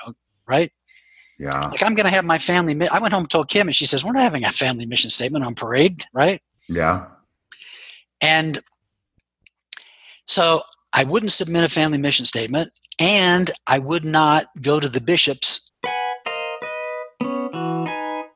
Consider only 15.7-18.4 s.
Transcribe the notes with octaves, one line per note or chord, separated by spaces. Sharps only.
B4 F#5 G#5
A#4 C5 D#5 F5
B4 D#5
B3 C#4
E3 F#4
D#4 B4 G#5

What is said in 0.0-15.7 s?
Oh, right? Yeah. Like I'm going to have my family. I went home and told Kim, and she says, "We're not having a family mission statement on parade, right?" Yeah. And so I wouldn't submit a family mission statement, and I would not go to the bishops